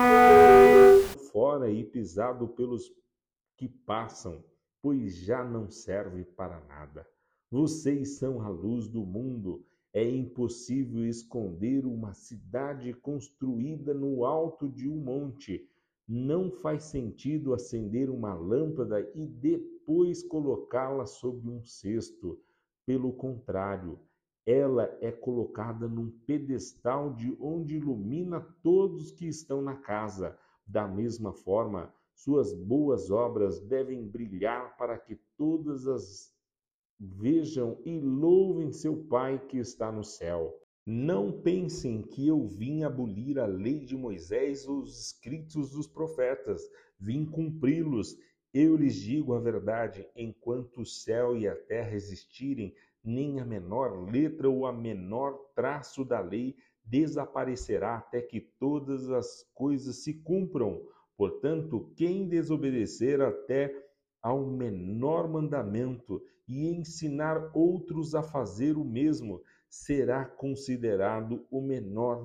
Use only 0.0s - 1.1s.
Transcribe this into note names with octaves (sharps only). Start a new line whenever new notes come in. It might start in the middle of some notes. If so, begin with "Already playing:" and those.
Already playing: B3
A4
G#4
G4
G#4
G4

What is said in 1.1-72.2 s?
fora e pisado pelos que passam, pois já não serve para nada. Vocês são a luz do mundo. É impossível esconder uma cidade construída no alto de um monte. Não faz sentido acender uma lâmpada e depois colocá-la sob um cesto. Pelo contrário, ela é colocada num pedestal de onde ilumina todos que estão na casa. Da mesma forma, suas boas obras devem brilhar para que todas as vejam e louvem seu Pai que está no céu. Não pensem que eu vim abolir a lei de Moisés ou os escritos dos profetas, vim cumpri-los. Eu lhes digo a verdade: enquanto o céu e a terra existirem, nem a menor letra ou a menor traço da lei desaparecerá até que todas as coisas se cumpram. Portanto, quem desobedecer até ao menor mandamento e ensinar outros a fazer o mesmo, será considerado o menor